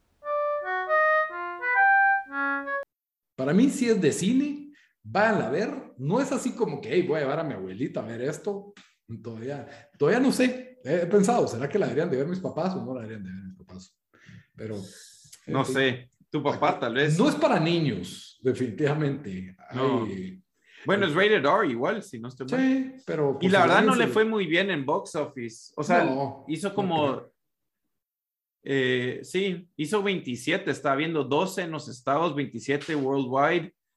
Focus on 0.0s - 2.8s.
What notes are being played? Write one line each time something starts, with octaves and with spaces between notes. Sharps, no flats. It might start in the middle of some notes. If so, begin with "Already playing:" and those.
D5
F#4
D#5
F4
B4
G5
C#4
C#5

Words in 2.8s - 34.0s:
para mí, si es de cine, vayan a ver. No es así como que, hey, voy a llevar a mi abuelita a ver esto. Todavía, todavía no sé. He pensado, ¿será que la deberían de ver mis papás o no la deberían de ver mis papás? Pero... No sé. Tu papá, tal vez. No es para niños, definitivamente. Bueno, es rated R igual, si no estoy mal. Sí, pero. Y la verdad no le fue muy bien en box office. O sea, hizo como. Eh, sí, hizo 27, estaba viendo 12 en los estados, 27 worldwide